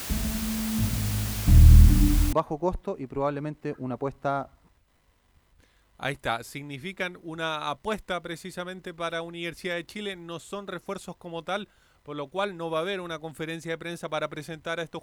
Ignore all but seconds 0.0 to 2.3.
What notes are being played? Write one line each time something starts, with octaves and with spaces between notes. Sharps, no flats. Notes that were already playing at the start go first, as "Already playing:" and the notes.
A3
G#1
D#1 D#4
C4 D4